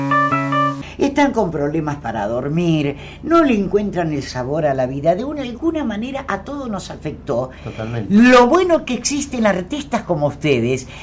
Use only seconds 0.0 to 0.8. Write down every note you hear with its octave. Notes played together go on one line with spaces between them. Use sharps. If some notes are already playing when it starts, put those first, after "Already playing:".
Already playing: C#3
D5
C#3 E5
D5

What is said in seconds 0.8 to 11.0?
están con problemas para dormir, no le encuentran el sabor a la vida. De una, alguna manera a todos nos afectó. Totalmente. Lo bueno que existen artistas como ustedes,